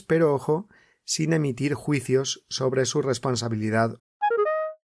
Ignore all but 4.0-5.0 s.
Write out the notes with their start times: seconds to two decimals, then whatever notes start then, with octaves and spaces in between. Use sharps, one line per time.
4.22 G#5
4.30 A#4
4.38 G#4
4.45 D#5